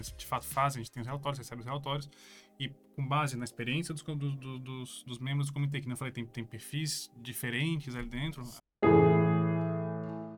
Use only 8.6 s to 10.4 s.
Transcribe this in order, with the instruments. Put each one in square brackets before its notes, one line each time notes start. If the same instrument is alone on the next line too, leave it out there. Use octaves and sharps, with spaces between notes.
[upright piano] A2 E3 A3 G#4